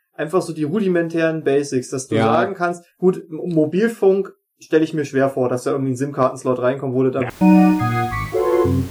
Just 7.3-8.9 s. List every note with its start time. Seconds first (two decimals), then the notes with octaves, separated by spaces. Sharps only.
7.41 F#3 D#4 D5 F#5 A#5 D#7
7.79 A#2 F#5 D#6 G#6 C7
8.10 G#1 C#6 D6 B6 C#7
8.32 F4 F#4 A4 B4 C#5 C6
8.64 F#2 C3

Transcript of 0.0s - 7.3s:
Einfach so die rudimentären Basics, dass du ja. sagen kannst, gut, Mobilfunk stelle ich mir schwer vor, dass da irgendwie ein SIM-Kartenslot reinkommt, wo du dann ja,